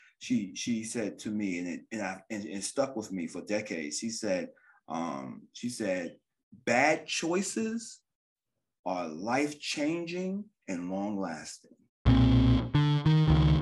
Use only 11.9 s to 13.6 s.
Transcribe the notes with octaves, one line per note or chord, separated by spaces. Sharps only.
B1 A#2 C4
D3
D#3
C#2 D#3